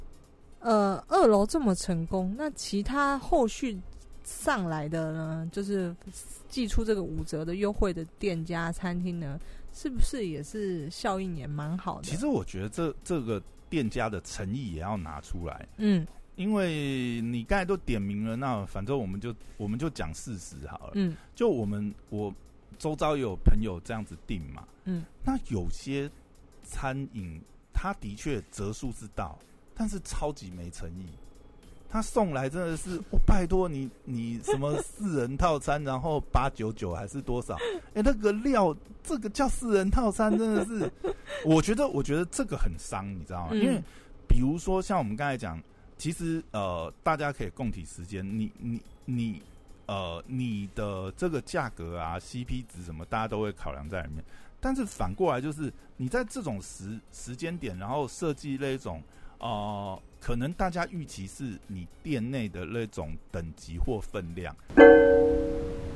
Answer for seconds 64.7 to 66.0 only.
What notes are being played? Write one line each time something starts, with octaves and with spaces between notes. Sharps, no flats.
C#4 D#4 A#4 C#5 F#5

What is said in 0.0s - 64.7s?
呃，二楼这么成功，那其他后续上来的呢，就是寄出这个五折的优惠的店家、餐厅呢，是不是也是效应也蛮好的？其实我觉得这这个店家的诚意也要拿出来，嗯因为你刚才都点名了，那反正我们就我们就讲事实好了。嗯就我们我周遭也有朋友这样子订嘛，嗯，那有些餐饮它的确折数是到，但是超级没诚意。他送来真的是，我、拜托你，你什么四人套餐，然后八九九还是多少？哎、那个料，这个叫四人套餐，真的是，我觉得，我觉得这个很伤，你知道吗？嗯因为比如说像我们刚才讲，其实呃，大家可以共体时间，你你你 呃，你的这个价格啊，CP 值什么，大家都会考量在里面。但是反过来就是，你在这种时时间点，然后设计那种呃，可能大家预期是你店内的那种等级或分量，